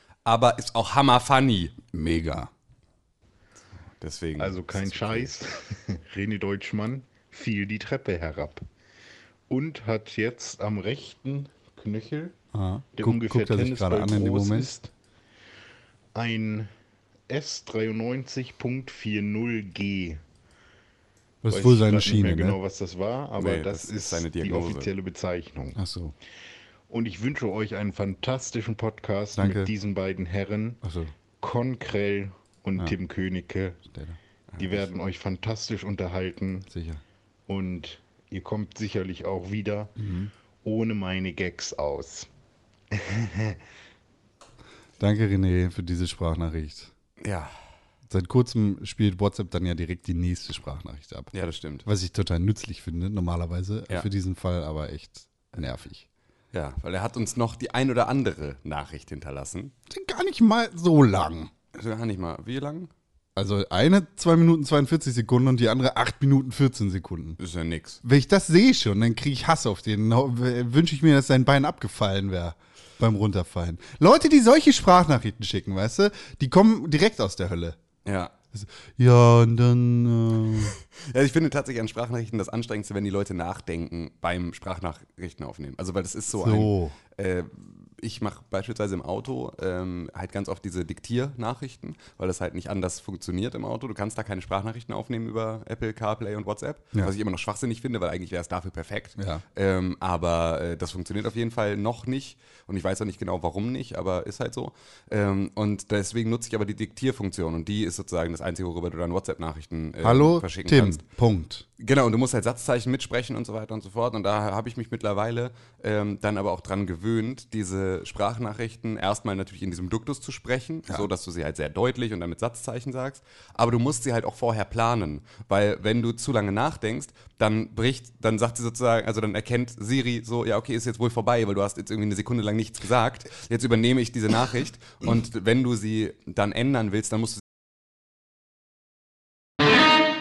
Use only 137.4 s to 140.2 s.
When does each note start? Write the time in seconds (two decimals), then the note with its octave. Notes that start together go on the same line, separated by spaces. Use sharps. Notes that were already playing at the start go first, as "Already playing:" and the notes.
139.60 D3
139.66 A3
139.72 B3
139.78 D#4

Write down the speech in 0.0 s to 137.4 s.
aber ist auch hammer funny. Mega. Deswegen. Also kein. Scheiß. René Deutschmann fiel die Treppe herab und hat jetzt am rechten Knöchel, Ah, der guck- ungefähr guckt er sich gerade Tennisball an in dem groß Moment. ist, ein S93.40G. Das Weiß ist wohl ich seine grad nicht Schiene, mehr genau, was das war, aber Nee, das, das ist seine die offizielle Bezeichnung. Ach so. Und ich wünsche euch einen fantastischen Podcast Danke. mit diesen beiden Herren, Ach so. Konkrell und Tim Königke. Die werden euch fantastisch unterhalten. Sicher. Und ihr kommt sicherlich auch wieder Mhm. ohne meine Gags aus. Danke, René, für diese Sprachnachricht. Ja. Seit kurzem spielt WhatsApp dann ja direkt die nächste Sprachnachricht ab. Ja, das stimmt. Was ich total nützlich finde, normalerweise. Ja. Für diesen Fall aber echt nervig. Ja, weil er hat uns noch die ein oder andere Nachricht hinterlassen. Gar nicht mal so lang. Also gar nicht mal. Wie lang? Also eine 2 Minuten 42 Sekunden und die andere 8 Minuten 14 Sekunden. Ist ja nix. Wenn ich das sehe schon, dann kriege ich Hass auf den. Wünsche ich mir, dass sein Bein abgefallen wäre beim Runterfallen. Leute, die solche Sprachnachrichten schicken, weißt du, die kommen direkt aus der Hölle. Ja. Ja, und dann. Äh, Ja, ich finde tatsächlich an Sprachnachrichten das Anstrengendste, wenn die Leute nachdenken beim Sprachnachrichten aufnehmen. Also, weil das ist so, So. ein. Äh, ich mache beispielsweise im Auto ähm, halt ganz oft diese Diktiernachrichten, weil das halt nicht anders funktioniert im Auto. Du kannst da keine Sprachnachrichten aufnehmen über Apple CarPlay und WhatsApp, Ja. was ich immer noch schwachsinnig finde, weil eigentlich wäre es dafür perfekt. Ja. Ähm, aber äh, das funktioniert auf jeden Fall noch nicht und ich weiß auch nicht genau, warum nicht, aber ist halt so. Ähm, und deswegen nutze ich aber die Diktierfunktion und die ist sozusagen das Einzige, worüber du dann WhatsApp-Nachrichten äh, Hallo, verschicken Tim. kannst. Punkt. Genau, und du musst halt Satzzeichen mitsprechen und so weiter und so fort. Und da habe ich mich mittlerweile ähm, dann aber auch dran gewöhnt, diese Sprachnachrichten erstmal natürlich in diesem Duktus zu sprechen, so dass du sie halt sehr deutlich und dann mit Satzzeichen sagst. Aber du musst sie halt auch vorher planen, weil wenn du zu lange nachdenkst, dann bricht, dann sagt sie sozusagen, also dann erkennt Siri so, ja okay, ist jetzt wohl vorbei, weil du hast jetzt irgendwie eine Sekunde lang nichts gesagt. Jetzt übernehme ich diese Nachricht und wenn du sie dann ändern willst, dann musst du